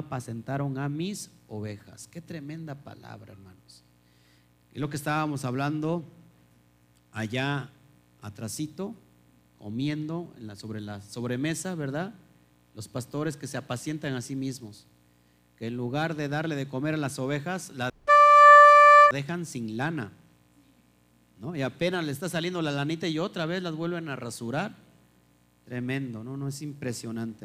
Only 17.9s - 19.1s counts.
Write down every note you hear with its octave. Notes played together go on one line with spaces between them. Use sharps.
D5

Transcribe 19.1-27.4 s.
dejan sin lana. ¿no? Y apenas le está saliendo la lanita y otra vez las vuelven a rasurar. Tremendo, ¿no? No es impresionante,